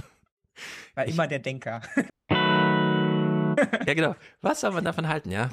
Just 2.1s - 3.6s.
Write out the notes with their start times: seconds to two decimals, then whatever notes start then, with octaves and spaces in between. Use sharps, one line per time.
2.31 D#3 F#3 A3 F#4 B4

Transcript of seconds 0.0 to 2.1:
War immer der Denker.